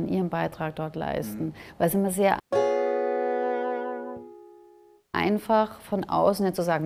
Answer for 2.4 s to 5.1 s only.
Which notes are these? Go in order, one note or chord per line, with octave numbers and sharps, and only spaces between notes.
B3 F4 G#4 C#5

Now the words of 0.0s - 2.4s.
und ihren Beitrag dort leisten. Mhm. Weil es immer sehr